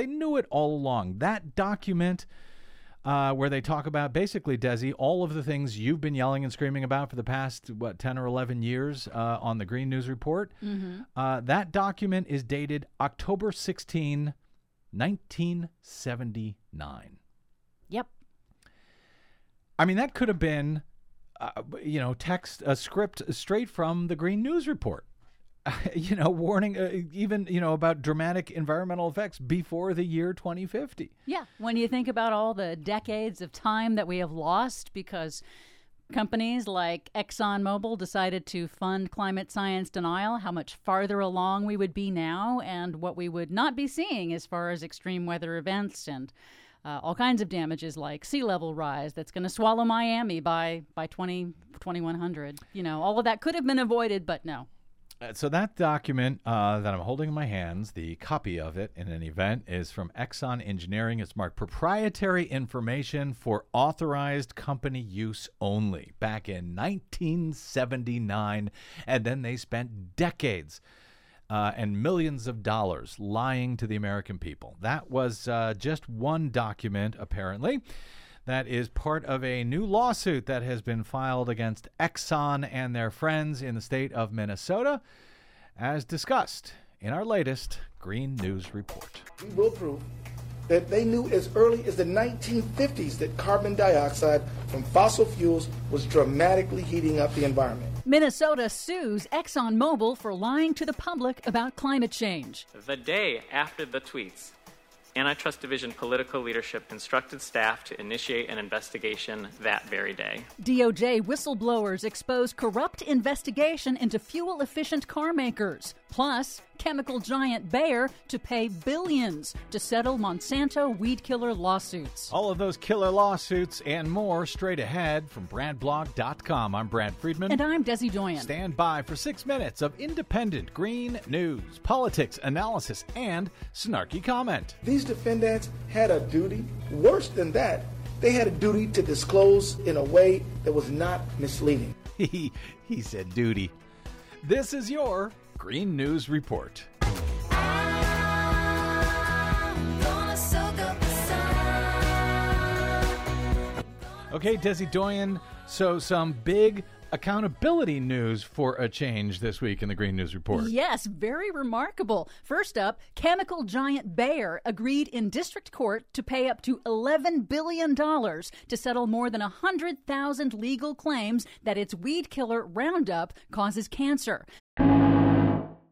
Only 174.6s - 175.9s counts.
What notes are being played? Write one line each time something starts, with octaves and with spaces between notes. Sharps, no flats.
G#1 E3 C#4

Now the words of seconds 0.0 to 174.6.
They knew it all along. That document. Uh, where they talk about basically, Desi, all of the things you've been yelling and screaming about for the past, what, 10 or 11 years uh, on the Green News Report. Uh, that document is dated October 16, 1979. Yep. I mean, that could have been, uh, you know, text, a script straight from the Green News Report. you know, warning uh, even, you know, about dramatic environmental effects before the year 2050. Yeah. When you think about all the decades of time that we have lost because companies like ExxonMobil decided to fund climate science denial, how much farther along we would be now, and what we would not be seeing as far as extreme weather events and uh, all kinds of damages like sea level rise that's going to swallow Miami by by 20, 2100. You know, all of that could have been avoided, but no. Uh, So that document uh, that I'm holding in my hands, the copy of it in an event, is from Exxon Engineering. It's marked proprietary information for authorized company use only back in 1979. And then they spent decades uh, and millions of dollars lying to the American people. That was uh, just one document, apparently. That is part of a new lawsuit that has been filed against Exxon and their friends in the state of Minnesota, as discussed in our latest Green News Report. we will prove that they knew as early as the 1950s that carbon dioxide from fossil fuels was dramatically heating up the environment. Minnesota sues ExxonMobil for lying to the public about climate change. The day after the tweets, Antitrust Division political leadership instructed staff to initiate an investigation that very day. DOJ whistleblowers expose corrupt investigation into fuel efficient car makers. Plus, chemical giant Bayer to pay billions to settle Monsanto weed killer lawsuits. All of those killer lawsuits and more straight ahead from BradBlog.com. I'm Brad Friedman. And I'm Desi Doyen. Stand by for six minutes of independent green news, politics, analysis, and snarky comment. These defendants had a duty. Worse than that, they had a duty to disclose in a way that was not misleading. he, he said duty. This is your Green News Report. Okay, Desi Doyen. So, some big accountability news for a change this week in the Green News Report. Yes, very remarkable. First up, chemical giant Bayer agreed in district court to pay up to $11 billion to settle more than 100,000 legal claims that its weed killer Roundup causes cancer.